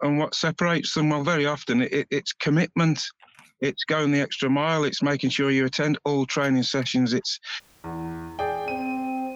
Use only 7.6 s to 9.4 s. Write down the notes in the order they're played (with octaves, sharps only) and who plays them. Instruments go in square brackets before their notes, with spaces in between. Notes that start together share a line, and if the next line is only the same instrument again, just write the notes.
[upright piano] E2
G#4 D5 G5
[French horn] C4 [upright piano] D#7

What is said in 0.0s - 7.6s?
and what separates them? Well, very often it, it's commitment it's going the extra mile. It's making sure you attend all training sessions. It's